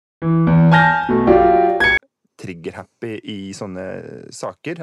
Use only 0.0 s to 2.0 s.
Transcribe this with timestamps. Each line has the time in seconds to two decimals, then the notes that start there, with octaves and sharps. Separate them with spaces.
0.22 E3
0.47 E2
0.72 G#5 A5 F6 G6 A#6
1.09 B2 A3
1.27 F#3 F4 G4 D5
1.80 G#6 C#7